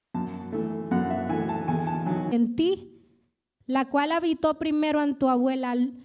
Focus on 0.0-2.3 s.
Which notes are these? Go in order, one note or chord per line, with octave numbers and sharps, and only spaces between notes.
F#2 A5
E3 A3
F#2 F#5
E5
E3 A3 G#5
A5
E2 G#5
A5
D#3 F#3 G#5